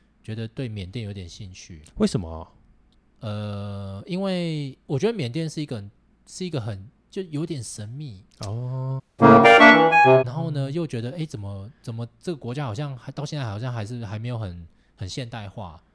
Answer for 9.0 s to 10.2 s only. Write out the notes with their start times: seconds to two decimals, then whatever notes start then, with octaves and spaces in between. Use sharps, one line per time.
9.21 A2 C#3 A#3
9.44 A#4 D5 F5 G5 A#5
9.60 A#3 D4 E5 C#6
9.73 E3
9.92 G#5
10.05 C3